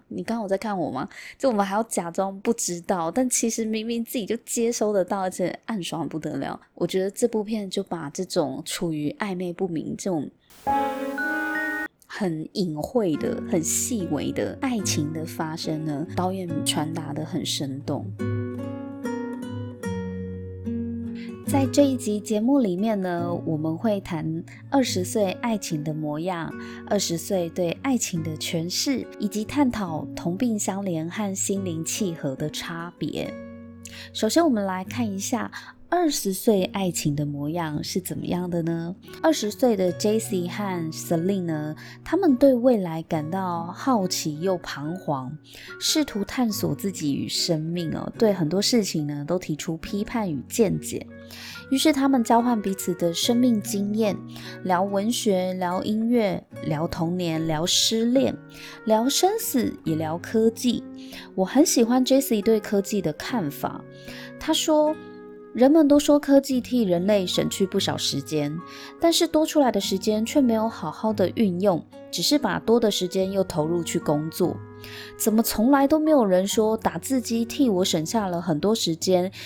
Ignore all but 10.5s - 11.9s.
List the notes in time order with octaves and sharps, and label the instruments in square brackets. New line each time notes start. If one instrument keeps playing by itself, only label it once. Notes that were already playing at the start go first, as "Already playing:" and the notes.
[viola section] A3 C4 C#4 [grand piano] G#5
[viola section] D4 D#4 G#4 [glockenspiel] F#6
[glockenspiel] A#6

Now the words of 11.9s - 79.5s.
很隐晦的、很细微的爱情的发生呢，导演传达得很生动。在这一集节目里面呢，我们会谈二十岁爱情的模样，二十岁对爱情的诠释，以及探讨同病相怜和心灵契合的差别。首先，我们来看一下。二十岁爱情的模样是怎么样的呢？二十岁的 Jessie 和 Celine 呢，他们对未来感到好奇又彷徨，试图探索自己与生命哦，对很多事情呢都提出批判与见解。于是他们交换彼此的生命经验，聊文学，聊音乐，聊童年，聊失恋，聊生死，也聊科技。我很喜欢 Jesse 对科技的看法，他说。人们都说科技替人类省去不少时间，但是多出来的时间却没有好好的运用，只是把多的时间又投入去工作。怎么从来都没有人说打字机替我省下了很多时间？